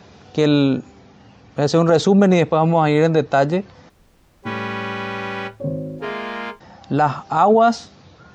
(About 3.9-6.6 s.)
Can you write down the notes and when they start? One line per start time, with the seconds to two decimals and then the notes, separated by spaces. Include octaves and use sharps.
4.45 A2 G3 C#4 B4
5.60 G#1 C5 C#5
6.01 G#3 A#3 F4 G#4 E5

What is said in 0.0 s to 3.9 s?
que el, voy a hacer un resumen y después vamos a ir en detalle.